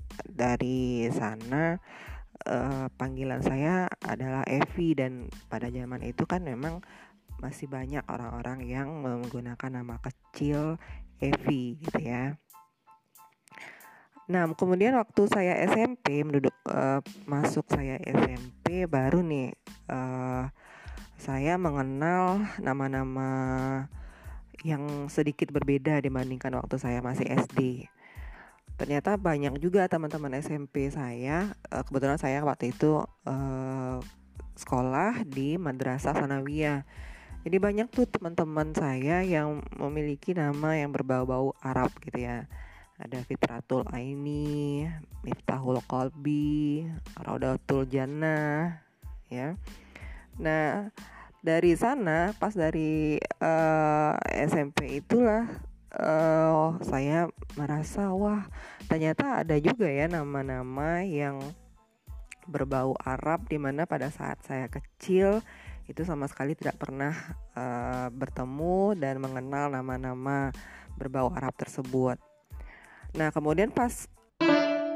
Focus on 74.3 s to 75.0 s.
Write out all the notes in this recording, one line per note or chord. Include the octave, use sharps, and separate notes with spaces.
E4
D4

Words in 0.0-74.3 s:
dari sana uh, panggilan saya adalah Evi dan pada zaman itu kan memang masih banyak orang-orang yang menggunakan nama kecil Evi gitu ya. Nah, kemudian waktu saya SMP menduduk uh, masuk saya SMP baru nih uh, saya mengenal nama-nama yang sedikit berbeda dibandingkan waktu saya masih SD. Ternyata banyak juga teman-teman SMP saya, eh, kebetulan saya waktu itu uh, sekolah di Madrasah Sanawiyah. Jadi banyak tuh teman-teman saya yang memiliki nama yang berbau-bau Arab gitu ya. Ada Fitratul Aini, Miftahul Qalbi, Raudatul Jannah, ya. Nah, dari sana pas dari uh, eh, SMP itulah uh, saya merasa wah ternyata ada juga ya nama-nama yang berbau Arab di mana pada saat saya kecil itu sama sekali tidak pernah uh, bertemu dan mengenal nama-nama berbau Arab tersebut. Nah, kemudian pas